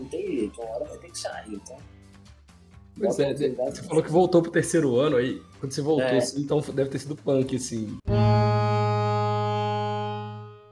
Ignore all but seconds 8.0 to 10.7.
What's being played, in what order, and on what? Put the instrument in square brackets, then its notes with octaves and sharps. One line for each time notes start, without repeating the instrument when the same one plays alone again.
[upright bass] A2 [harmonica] G#3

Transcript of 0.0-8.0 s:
não tem jeito, uma hora vai ter que sair, então. Pois é, você falou que voltou pro terceiro ano, aí quando você voltou, É. assim, então deve ter sido punk, assim.